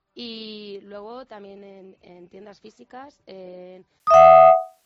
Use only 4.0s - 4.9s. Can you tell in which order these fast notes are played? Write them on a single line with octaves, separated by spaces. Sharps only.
D#6 E5 F#5